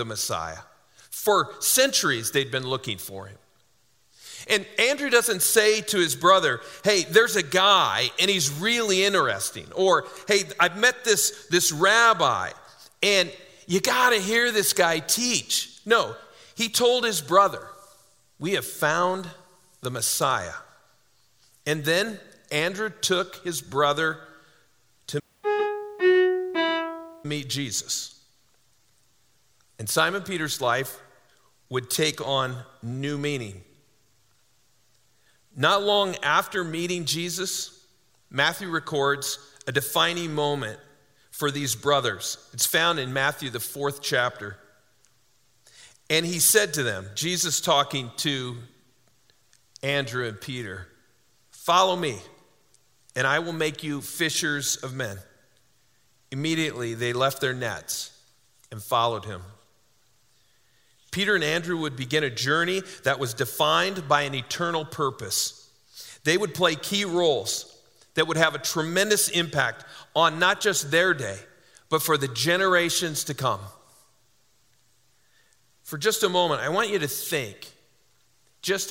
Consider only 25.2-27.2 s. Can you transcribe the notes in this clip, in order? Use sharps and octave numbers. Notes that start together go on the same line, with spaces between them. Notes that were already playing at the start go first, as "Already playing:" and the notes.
G#4
F#4
E4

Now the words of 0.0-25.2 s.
the Messiah. For centuries, they'd been looking for him. And Andrew doesn't say to his brother, hey, there's a guy and he's really interesting. Or, hey, I've met this, this rabbi and you got to hear this guy teach. No, he told his brother, we have found the Messiah. And then Andrew took his brother to